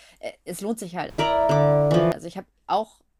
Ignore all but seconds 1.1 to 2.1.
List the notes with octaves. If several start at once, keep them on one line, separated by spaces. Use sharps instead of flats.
E4 A#4 D5 A#5
D3 D6
E3 F3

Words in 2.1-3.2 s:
Also ich habe auch